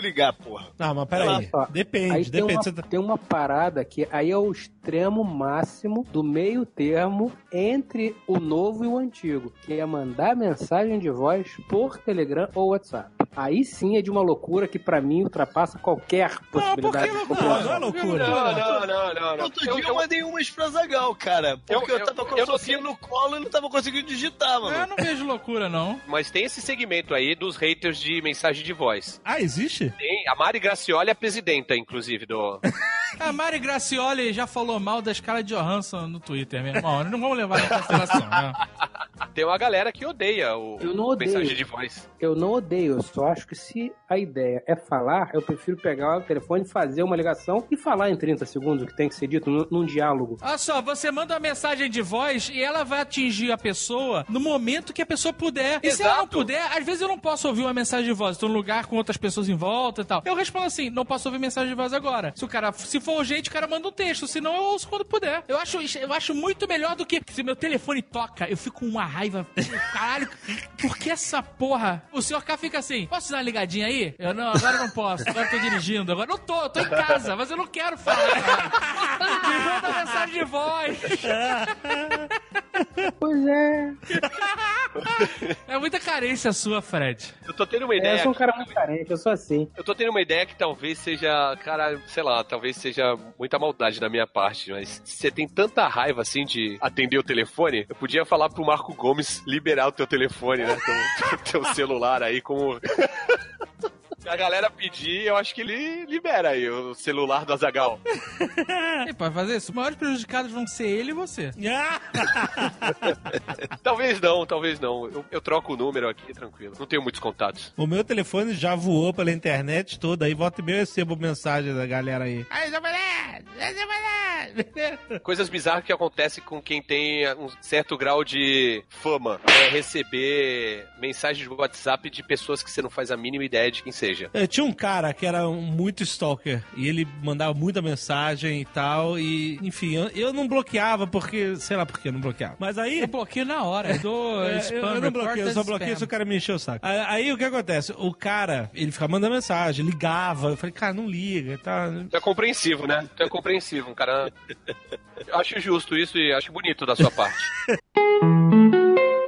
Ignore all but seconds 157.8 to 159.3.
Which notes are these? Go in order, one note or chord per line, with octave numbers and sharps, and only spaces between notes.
G#4
E3
A3
F#4
C5